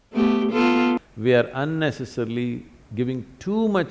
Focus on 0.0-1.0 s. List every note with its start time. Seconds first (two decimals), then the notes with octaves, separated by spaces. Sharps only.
0.12 A3 B3 G4
0.52 B3 F4 A4